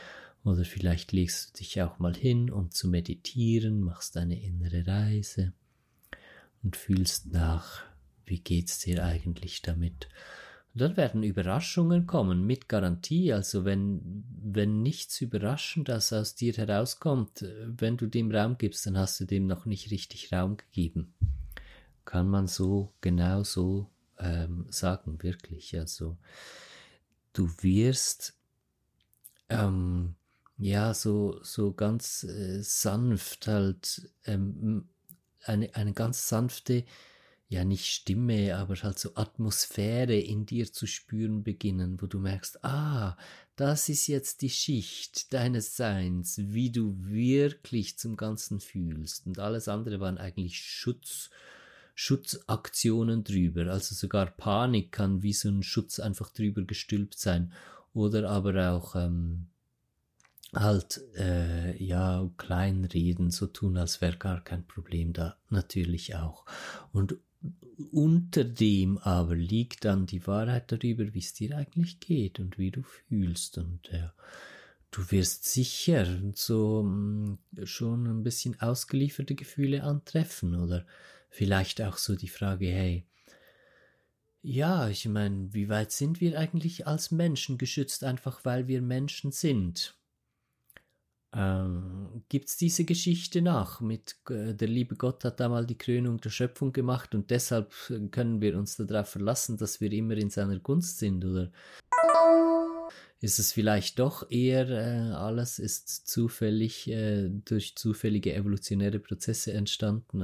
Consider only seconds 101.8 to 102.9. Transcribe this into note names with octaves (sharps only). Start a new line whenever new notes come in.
B4
E5
E4
D5
E4